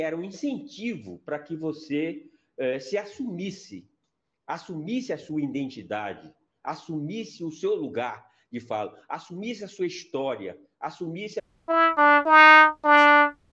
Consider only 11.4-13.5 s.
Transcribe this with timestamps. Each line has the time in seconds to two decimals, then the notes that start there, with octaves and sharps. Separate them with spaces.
11.69 E4
11.98 D4
12.26 D#4
12.84 D4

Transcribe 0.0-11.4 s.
era um incentivo para que você eh, se assumisse, assumisse a sua identidade, assumisse o seu lugar de fala, assumisse a sua história, assumisse